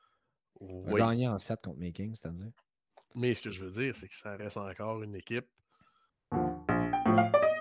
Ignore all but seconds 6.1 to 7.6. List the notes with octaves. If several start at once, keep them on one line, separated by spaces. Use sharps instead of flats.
D#2 D3 F3
A#1
G5
A2 F3
F5
D5
D#5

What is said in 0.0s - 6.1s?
Oui. gagné en 7 contre mes Kings, c'est-à-dire. Mais ce que je veux dire, c'est que ça reste encore une équipe